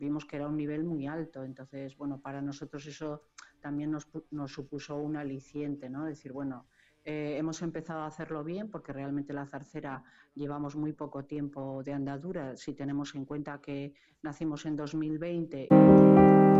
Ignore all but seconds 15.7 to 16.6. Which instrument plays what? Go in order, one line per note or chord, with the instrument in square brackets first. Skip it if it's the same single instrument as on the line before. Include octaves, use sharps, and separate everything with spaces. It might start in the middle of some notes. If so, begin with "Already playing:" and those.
Already playing: [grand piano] D#3 G3 C4 G4
G3
G4